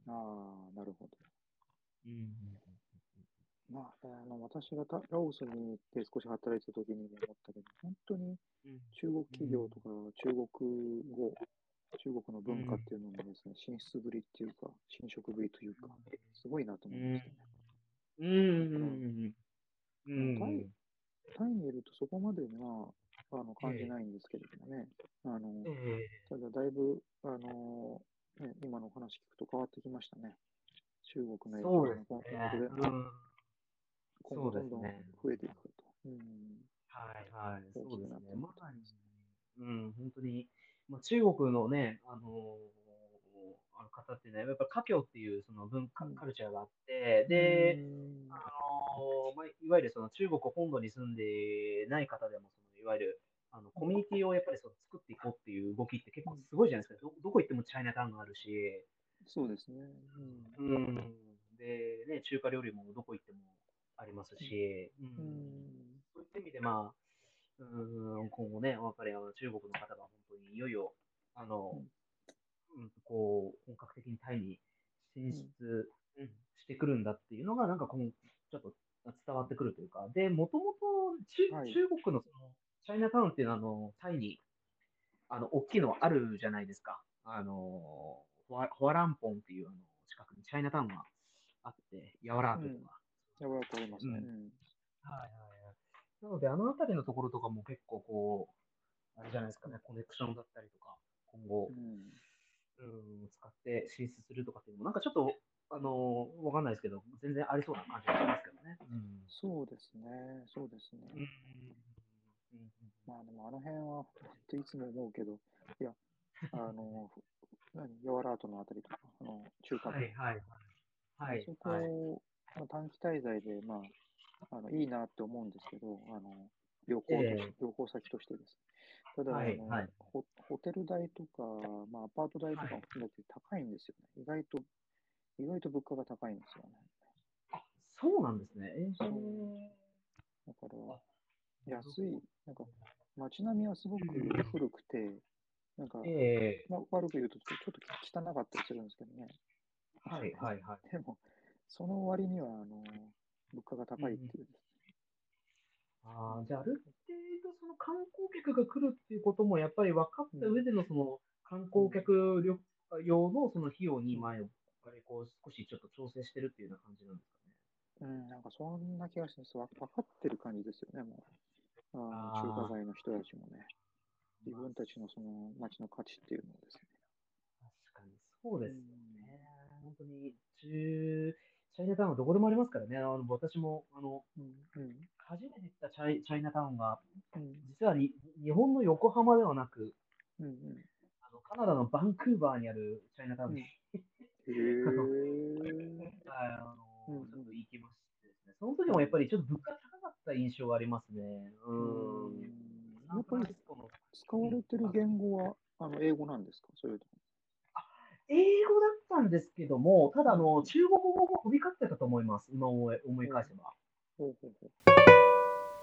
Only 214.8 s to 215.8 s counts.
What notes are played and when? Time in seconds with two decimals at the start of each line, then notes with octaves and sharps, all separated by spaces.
214.87 C#5
214.97 D5
215.07 B4